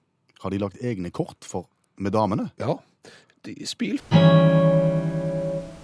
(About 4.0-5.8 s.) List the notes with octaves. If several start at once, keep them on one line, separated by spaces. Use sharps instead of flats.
D#3 E3 G3 C4 C#4 C#5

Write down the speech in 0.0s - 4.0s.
har de lagt egne kort for, med damene? Ja.